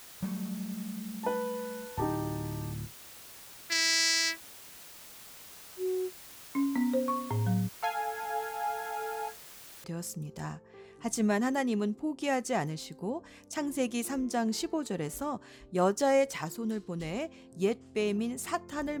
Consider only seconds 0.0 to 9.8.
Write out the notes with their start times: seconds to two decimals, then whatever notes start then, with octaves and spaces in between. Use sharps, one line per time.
0.22 F#3 G3 A3
1.23 B4 A5
1.97 D1 D#4 G4 A5
3.71 E4
5.78 F#4
6.55 C#4
6.76 B3
6.93 C5
7.08 C#6
7.31 A2
7.46 F#3
7.83 A4 F5 G#5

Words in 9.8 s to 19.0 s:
되었습니다. 하지만 하나님은 포기하지 않으시고 창세기 3장 15절에서 여자의 자손을 보내 옛 뱀인 사탄을